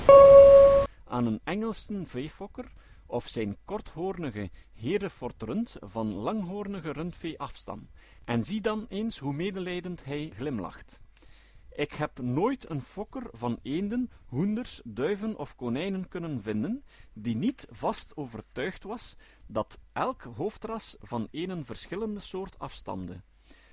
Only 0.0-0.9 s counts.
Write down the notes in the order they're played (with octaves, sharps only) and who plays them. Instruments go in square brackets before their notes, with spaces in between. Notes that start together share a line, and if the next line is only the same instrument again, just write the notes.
[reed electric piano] C#5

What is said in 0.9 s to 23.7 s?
aan een Engelse veefokker of zijn korthoornige Hereford rund van langhoornige rundvee afstam, en zie dan eens hoe medelijdend hij glimlacht. Ik heb nooit een fokker van eenden, hoenders, duiven of konijnen kunnen vinden, die niet vast overtuigd was dat elk hoofdras van een verschillende soort afstamde.